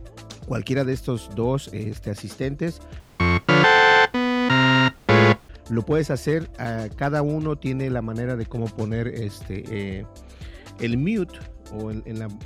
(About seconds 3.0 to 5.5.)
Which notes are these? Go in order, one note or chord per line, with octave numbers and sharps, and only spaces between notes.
F2 C#6
D3 F3 B4 C#5 F6
A4 C5 F#5 G5 A5
B3
C3 A#5 F6
A2 G#3 F4 B4 C#5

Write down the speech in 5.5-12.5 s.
lo puedes hacer. Uh, cada uno tiene la manera de cómo poner este, eh, el mute o en,